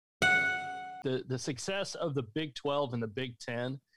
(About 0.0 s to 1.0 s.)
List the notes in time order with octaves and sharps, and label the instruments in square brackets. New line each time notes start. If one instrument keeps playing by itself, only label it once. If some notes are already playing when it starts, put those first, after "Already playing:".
[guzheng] F#5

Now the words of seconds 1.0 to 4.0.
The the success of the Big Twelve and the Big Ten